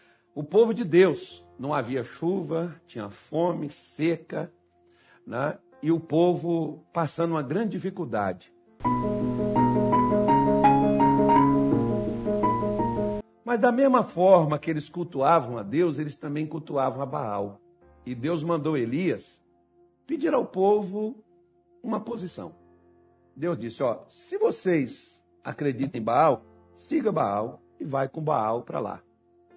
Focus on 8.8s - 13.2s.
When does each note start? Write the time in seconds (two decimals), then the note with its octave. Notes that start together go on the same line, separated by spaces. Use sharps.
8.85 B2 B5
9.03 G#3
9.21 B2
9.38 G#3
9.56 B2 A#5
9.75 G#3
9.92 B2 B5
10.10 G#3
10.28 C#3 A#5
10.46 G#3
10.63 C#3 G#5
10.82 G#3
11.00 C#3 A#5
11.18 G#3
11.29 A#5
11.35 C#3 B5
11.53 G#3
11.71 A#2
11.89 G#3
12.07 A#2
12.26 G#3
12.43 A#2 B5
12.61 G#3
12.79 A#2 A#5
12.96 G#3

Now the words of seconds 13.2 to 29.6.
Mas da mesma forma que eles cultuavam a Deus, eles também cultuavam a Baal. E Deus mandou Elias pedir ao povo uma posição. Deus disse: Ó, se vocês acreditam em Baal, siga Baal e vai com Baal para lá.